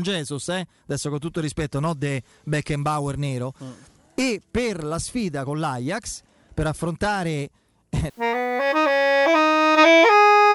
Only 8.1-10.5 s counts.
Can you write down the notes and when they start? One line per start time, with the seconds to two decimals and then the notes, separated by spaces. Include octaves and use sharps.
8.20 A#3
8.34 B3
8.59 C#4
8.73 D#4
8.86 C#4
9.26 E4
9.34 D#4
9.77 D#4
9.84 E4
10.04 A#4
10.10 G#4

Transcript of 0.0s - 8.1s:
Jesus, eh? adesso con tutto il rispetto, no de Beckenbauer nero, mm. e per la sfida con l'Ajax, per affrontare eh,